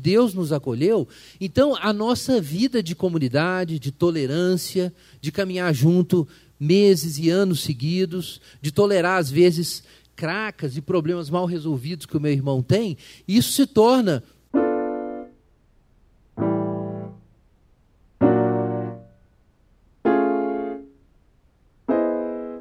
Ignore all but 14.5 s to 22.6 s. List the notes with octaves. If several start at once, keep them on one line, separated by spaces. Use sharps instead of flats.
B3 D4 F4 A4
A2 E3 G3
A#2 F#3 A#3 D4 F#4
A3 C#4 F4 G#4
B3 E4 G#4 C5 D#5